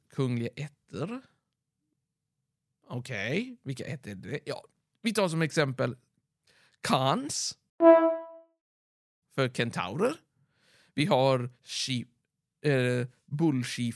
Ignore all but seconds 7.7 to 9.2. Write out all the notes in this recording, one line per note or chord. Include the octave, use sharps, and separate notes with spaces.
E4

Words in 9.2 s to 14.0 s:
för kentaurer. Vi har sheep, eh,